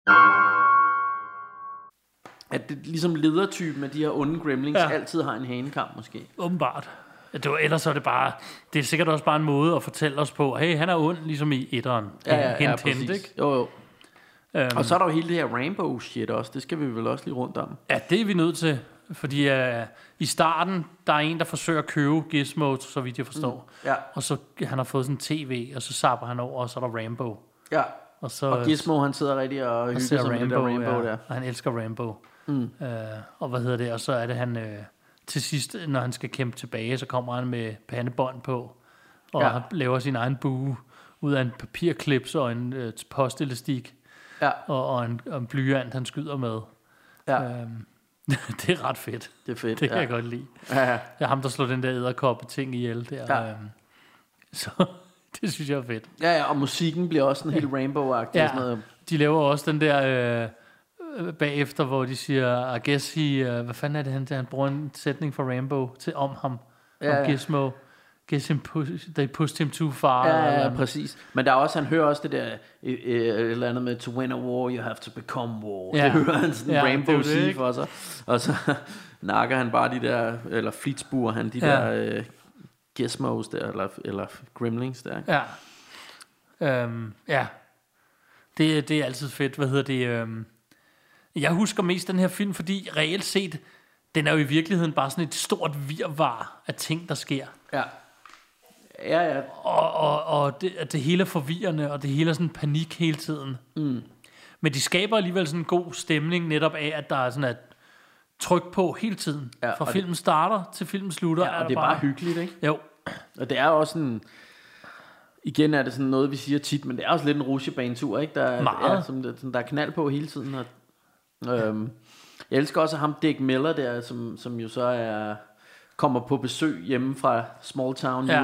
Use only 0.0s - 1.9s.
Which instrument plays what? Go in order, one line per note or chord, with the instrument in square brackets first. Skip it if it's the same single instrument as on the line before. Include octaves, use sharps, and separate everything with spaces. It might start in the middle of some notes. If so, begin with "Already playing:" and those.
[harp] C6 C#6 E6 F6 G6